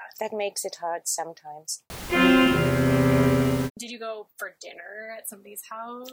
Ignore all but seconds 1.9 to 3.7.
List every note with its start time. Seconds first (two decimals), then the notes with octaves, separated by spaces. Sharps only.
2.10 F#3 C4 F4
2.50 E2 C3